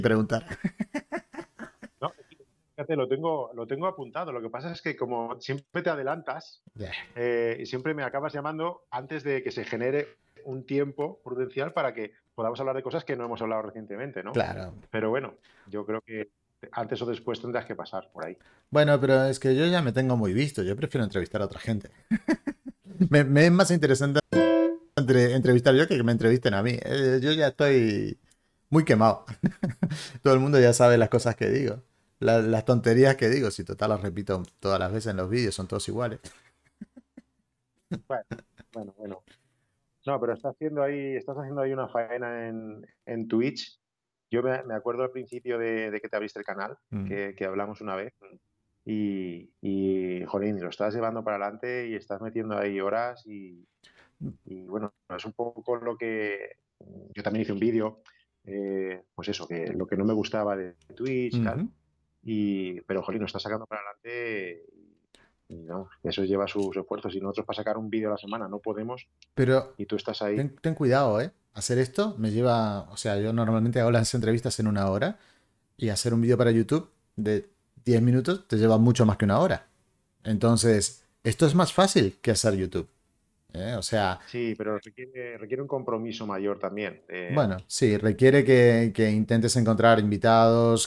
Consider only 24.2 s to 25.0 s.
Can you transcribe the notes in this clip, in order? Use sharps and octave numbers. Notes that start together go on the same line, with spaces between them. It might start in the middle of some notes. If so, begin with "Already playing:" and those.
E4 C5 C#5 E5